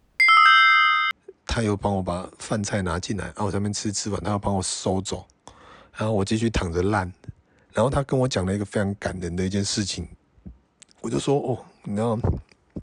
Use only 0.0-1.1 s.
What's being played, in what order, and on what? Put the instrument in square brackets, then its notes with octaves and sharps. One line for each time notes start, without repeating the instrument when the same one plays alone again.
[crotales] C7
E6
D#6
G6